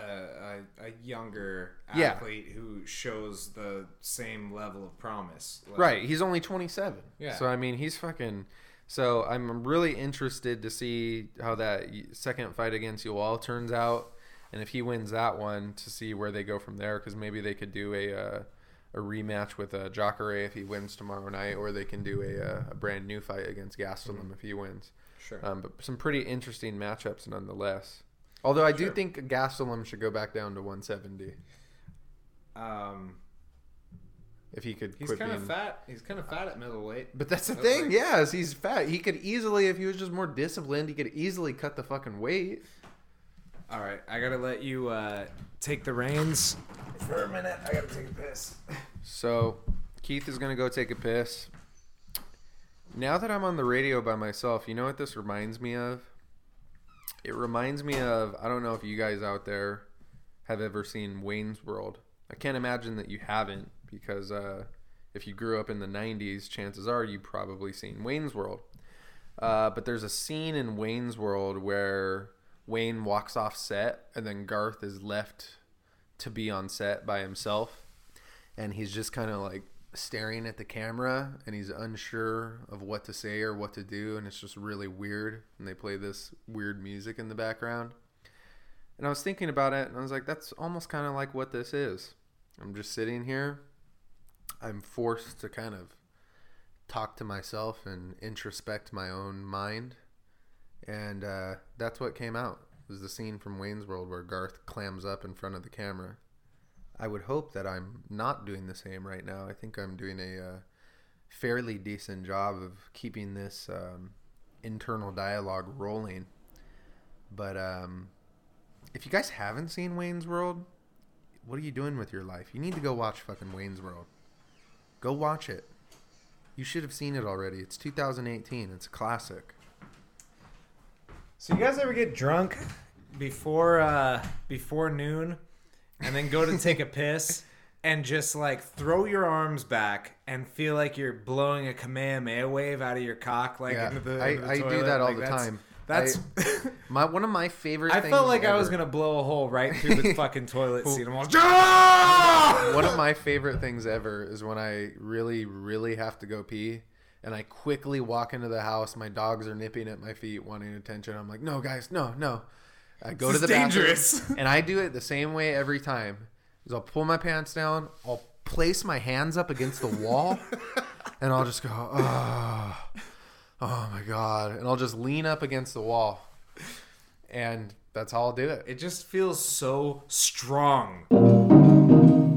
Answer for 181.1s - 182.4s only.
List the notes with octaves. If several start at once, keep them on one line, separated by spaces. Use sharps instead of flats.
A#2 G3 A#3
D3 G3 C4 D#4
C3 D#3 A#3 D#4